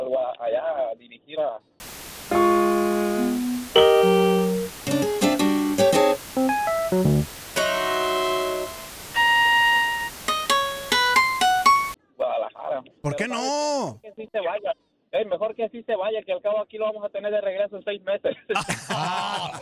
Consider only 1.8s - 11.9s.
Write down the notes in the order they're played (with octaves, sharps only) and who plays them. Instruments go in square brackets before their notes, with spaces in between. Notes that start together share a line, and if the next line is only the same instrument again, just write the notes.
[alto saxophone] G#3 [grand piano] F4 C#6
[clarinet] B3
[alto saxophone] G4 [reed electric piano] A#4 [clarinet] D#5 [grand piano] F#7 G7
[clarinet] F#3
[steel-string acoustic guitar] C#3 D4
G#4
D#2 C4 D4 F4 D5 E5
G3 D4 F#4
A3 G4 C#5
C4 D#4 E4 G#4 C#5 A5
[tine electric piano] C4
G#5
E5
F#3
D2
[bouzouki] F#3 D#4 [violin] E5 C6
[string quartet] A#5
[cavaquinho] D#5
C#5
B4
C6
F#5
C#6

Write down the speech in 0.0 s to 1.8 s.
Gua- allá a dirigir a